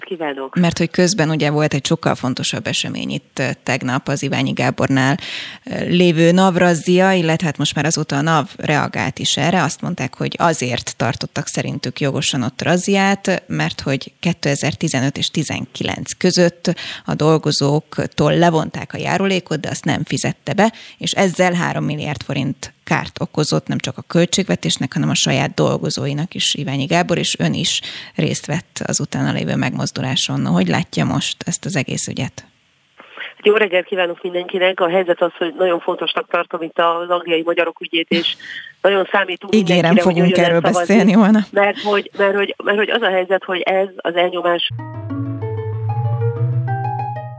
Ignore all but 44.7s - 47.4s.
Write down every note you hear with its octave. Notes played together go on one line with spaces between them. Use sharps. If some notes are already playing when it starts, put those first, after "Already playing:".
Already playing: A#2
D#4
G#2 E4
C#4
A#2
A2 E4
G#2 A4
G#2 A4
A2 A4
B2 G#5
A#2
A2 D5
A#2
A#4
B2 E4
E4
G4
G#5
G#5
D#5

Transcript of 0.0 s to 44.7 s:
kívánok! Mert hogy közben ugye volt egy sokkal fontosabb esemény itt tegnap az Iványi Gábornál lévő NAV-razzia, illetve hát most már azóta a NAV reagált is erre. Azt mondták, hogy azért tartottak szerintük jogosan ott razziát, mert hogy 2015 és 19 között a dolgozóktól levonták a járulékot, de azt nem fizette be, és ezzel 3 milliárd forint kárt okozott nem csak a költségvetésnek, hanem a saját dolgozóinak is, Iványi Gábor, és ön is részt vett az utána lévő megmozduláson. Hogy látja most ezt az egész ügyet? Jó reggelt kívánok mindenkinek! A helyzet az, hogy nagyon fontosnak tartom itt az angliai magyarok ügyét, és nagyon számítunk Ígérem, fogunk erről szavazni, beszélni volna. Mert hogy, mert, hogy, mert hogy az a helyzet, hogy ez az elnyomás,